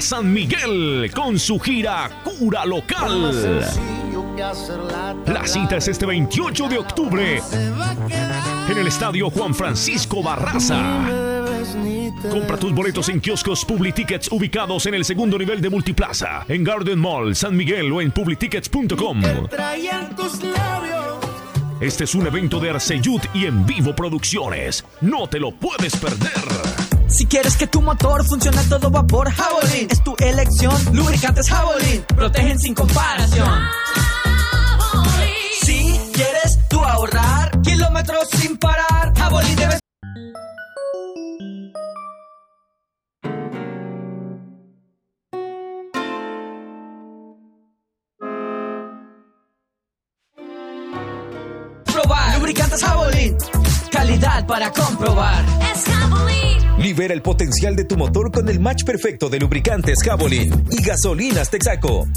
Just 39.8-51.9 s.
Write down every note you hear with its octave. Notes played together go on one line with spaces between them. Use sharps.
G2
A#3
E5
F#6
C#5
F#4
E4
G3
D#5
D6
E2 A#2 D3 G#3 A3
C3 F#3 A#3 D4
F#4
A3 C4 D4 D#4 F4 A4
F3 G#3 A3 C4 G#4
C4 D4 F4 D5
C#2 G#2 F#3 F#4
A#3 D#4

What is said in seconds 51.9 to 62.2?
probar. Lubricantes Javelin, calidad para comprobar. Es Javelin. Libera el potencial de tu motor con el match perfecto de lubricantes Javelin y gasolinas Texaco.